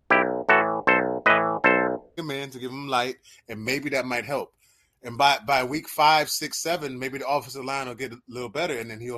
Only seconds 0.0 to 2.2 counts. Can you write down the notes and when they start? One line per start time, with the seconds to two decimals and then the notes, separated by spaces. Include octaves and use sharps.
0.10 B1 E4 G4
0.49 A2 E3 F#4 A4
0.87 B1 A4 C5
1.26 A2 E3 B4 D#5
1.64 B1 A4 C5